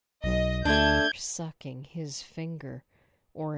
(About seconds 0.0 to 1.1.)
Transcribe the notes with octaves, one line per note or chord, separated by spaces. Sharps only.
B1 D#5
D2 A3 D4 G6 G#6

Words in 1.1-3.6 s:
sucking his finger, or